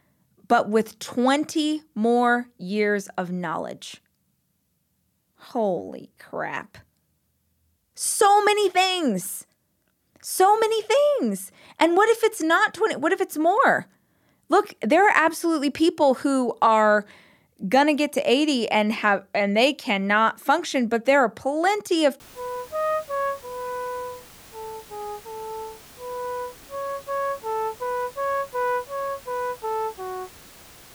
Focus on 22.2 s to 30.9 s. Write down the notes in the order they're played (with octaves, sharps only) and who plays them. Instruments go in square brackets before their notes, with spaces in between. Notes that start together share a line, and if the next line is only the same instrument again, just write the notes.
[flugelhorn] B4
D#5
C#5
B4
A4
G#4
A4
B4
C#5
C#5
A4
B4
C#5
B4
C#5
B4
A4
F#4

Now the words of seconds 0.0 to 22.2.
but with 20 more years of knowledge? Holy crap. So many things. So many things. And what if it's not 20? What if it's more? Look, there are absolutely people who are gonna get to 80 and have and they cannot function, but there are plenty of